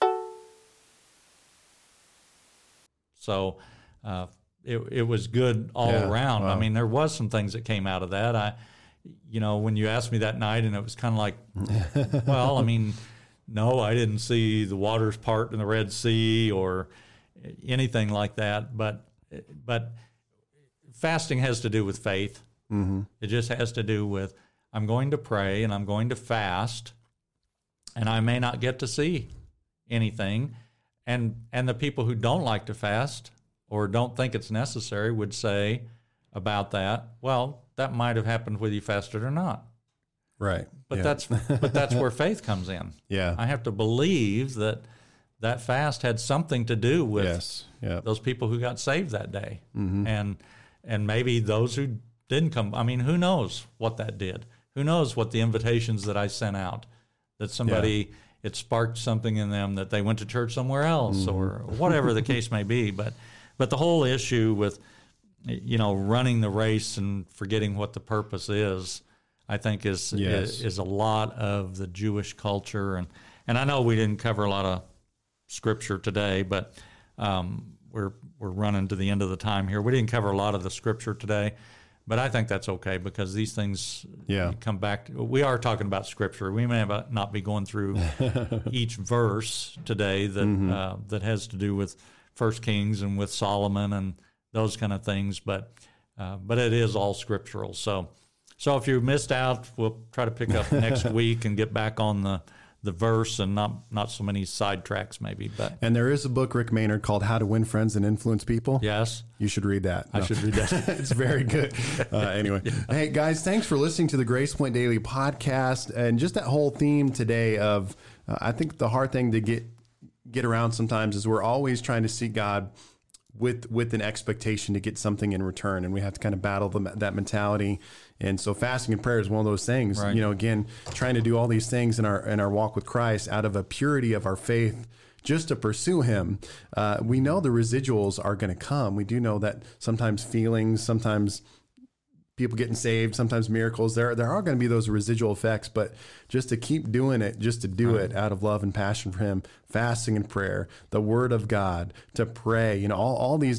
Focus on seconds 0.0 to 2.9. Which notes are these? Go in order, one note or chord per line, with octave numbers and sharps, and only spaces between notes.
F#4 A4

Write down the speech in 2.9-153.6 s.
So uh, it it was good all yeah, around. Wow. I mean, there was some things that came out of that. I, you know, when you asked me that night, and it was kind of like, well, I mean, no, I didn't see the waters part in the Red Sea or anything like that. But but fasting has to do with faith. Mm-hmm. It just has to do with I'm going to pray and I'm going to fast, and I may not get to see anything. And and the people who don't like to fast or don't think it's necessary would say about that, well, that might have happened whether you fasted or not. Right. But yeah. that's but that's where faith comes in. Yeah. I have to believe that that fast had something to do with yes. Yeah. those people who got saved that day, mm-hmm. and and maybe those who didn't come. I mean, who knows what that did? Who knows what the invitations that I sent out that somebody yeah. it sparked something in them that they went to church somewhere else mm-hmm. or whatever the case may be. But but the whole issue with you know running the race and forgetting what the purpose is I think is, yes. is, is a lot of the Jewish culture, and and I know we didn't cover a lot of scripture today, but um, we're we're running to the end of the time here. We didn't cover a lot of the scripture today, but I think that's okay because these things yeah. come back. To, we are talking about scripture. We may not be going through each verse today that mm-hmm. uh, that has to do with First Kings and with Solomon and those kind of things, but uh, but it is all scriptural. So so if you missed out, we'll try to pick up next week and get back on the the verse and not not so many sidetracks maybe. But and there is a book Rick Maynard called How to Win Friends and Influence People. Yes, you should read that. I should read that. it's very good. Uh, anyway, yeah. hey guys, thanks for listening to the Grace Point Daily podcast and just that whole theme today of uh, I think the hard thing to get get around sometimes is we're always trying to see God with with an expectation to get something in return and we have to kind of battle the, that mentality and so fasting and prayer is one of those things right. you know again trying to do all these things in our in our walk with Christ out of a purity of our faith just to pursue him uh, we know the residuals are going to come we do know that sometimes feelings sometimes people getting saved, sometimes miracles. There, there are going to be those residual effects, but just to keep doing it, just to do it out of love and passion for Him, fasting and prayer, the Word of God, to pray, you know, all, all these